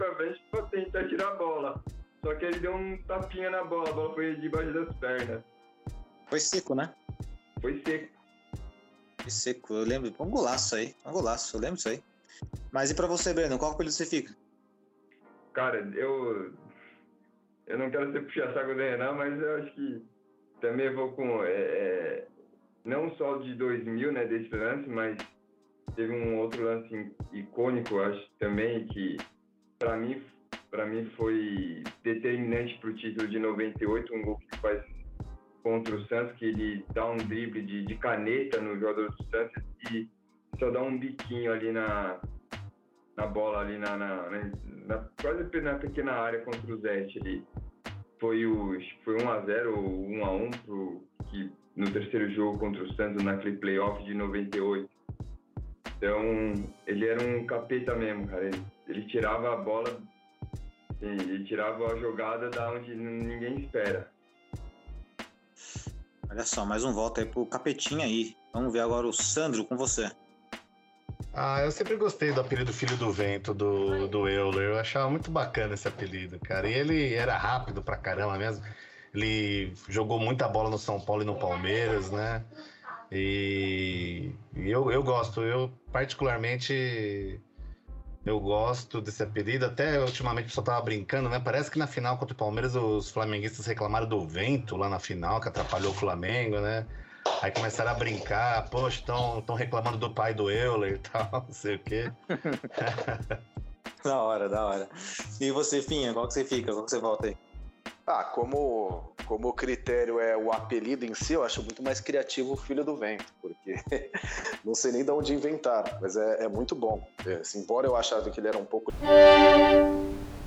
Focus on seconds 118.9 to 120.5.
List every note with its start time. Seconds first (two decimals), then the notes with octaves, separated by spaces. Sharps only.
119.05 D4 G4 D5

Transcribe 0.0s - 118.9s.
para frente para tentar tirar a bola. Só que ele deu um tapinha na bola, a bola foi debaixo das pernas. Foi seco, né? Foi seco. Foi seco, eu lembro. Um golaço aí, um golaço, eu lembro disso aí. Mas e pra você, Breno, qual apelido você fica? Cara, eu. Eu não quero ser puxa-saco do Renan, mas eu acho que também vou com. É, é, não só de 2000, né, desse lance, mas teve um outro lance icônico, acho também, que para mim, para mim foi determinante para o título de 98, um gol que faz contra o Santos, que ele dá um drible de, de caneta no jogador do Santos e só dá um biquinho ali na, na bola, ali na, na, na, quase na pequena área contra o Zete ali. Foi, o, foi 1x0 ou 1x1 pro, que, no terceiro jogo contra o Santos naquele playoff de 98. Então, ele era um capeta mesmo, cara. Ele, ele tirava a bola, sim, ele tirava a jogada da onde ninguém espera. Olha só, mais um voto aí pro capetinha aí. Vamos ver agora o Sandro com você. Ah, eu sempre gostei do apelido Filho do Vento do, do Euler. Eu achava muito bacana esse apelido, cara. E ele era rápido pra caramba mesmo. Ele jogou muita bola no São Paulo e no Palmeiras, né? E, eu, eu gosto. Eu, particularmente, eu gosto desse apelido. Até ultimamente o pessoal tava brincando, né? Parece que na final contra o Palmeiras os flamenguistas reclamaram do vento lá na final, que atrapalhou o Flamengo, né? Aí começaram a brincar, poxa, estão reclamando do pai do Euler e tal, não sei o quê. da hora, da hora. E você, Finha, qual que você fica? Qual que você volta aí? Ah, como, como o critério é o apelido em si, eu acho muito mais criativo o Filho do Vento, porque não sei nem de onde inventaram, mas é, é muito bom. É, assim, embora eu achasse que ele era um pouco